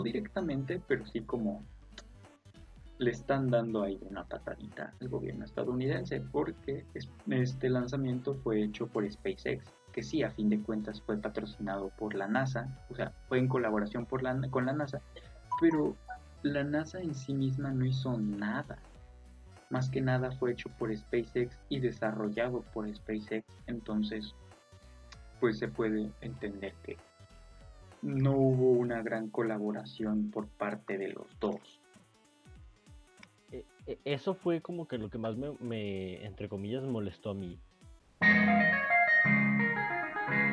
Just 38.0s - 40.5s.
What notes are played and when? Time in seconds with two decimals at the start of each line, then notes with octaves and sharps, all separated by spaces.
38.21 F#2 F3 G#3 B3 D#5
38.30 C#5
38.35 D#5
38.48 F5
38.60 D#5
38.73 C#5
38.90 F5
39.07 D#5
39.25 C#3 F3 G#3 D#5
39.59 A#4
39.76 G#4
39.90 F4
40.03 D#4
40.16 G#4
40.28 C#3 F3 G#3 B4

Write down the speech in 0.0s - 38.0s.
directamente, pero sí como le están dando ahí una patadita al gobierno estadounidense, porque este lanzamiento fue hecho por SpaceX, que sí, a fin de cuentas fue patrocinado por la NASA, o sea, fue en colaboración por con la NASA, pero la NASA en sí misma no hizo nada. Más que nada fue hecho por SpaceX y desarrollado por SpaceX, entonces pues se puede entender que no hubo una gran colaboración por parte de los dos. E- e- Eso fue como que lo que más me, entre comillas, molestó a mí.